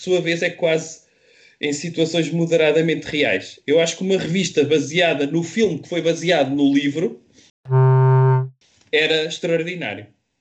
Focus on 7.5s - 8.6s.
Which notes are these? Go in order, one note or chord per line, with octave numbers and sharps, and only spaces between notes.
C3